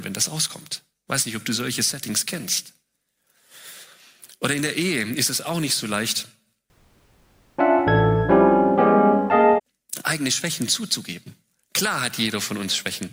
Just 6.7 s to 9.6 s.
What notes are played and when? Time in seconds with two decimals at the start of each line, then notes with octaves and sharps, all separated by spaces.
7.58 C#4 D4 F4 E5 F#5
7.87 A1 D4 A4 G#6
8.29 F3 G3 C4 C#4 E4 G4
8.78 G3 G#3 B3 C#4 G4
9.30 A#3 G#4 D#5 F5 A5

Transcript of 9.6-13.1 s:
eigene Schwächen zuzugeben. Klar hat jeder von uns Schwächen.